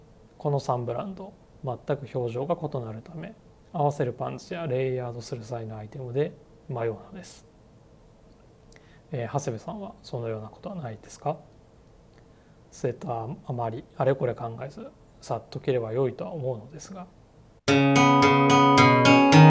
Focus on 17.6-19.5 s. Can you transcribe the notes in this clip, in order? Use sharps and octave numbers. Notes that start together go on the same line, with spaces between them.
C#3
B3
C#3
B3
B2
C#4
D#3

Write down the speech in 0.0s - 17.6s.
この3ブランド全く表情が異なるため 合わせるパンツやレイヤードする際のアイテムで迷うのです、えー、長谷部さんはそのようなことはないですか？スウェットはあまりあれこれ考えずさっと着れば良いとは思うのですが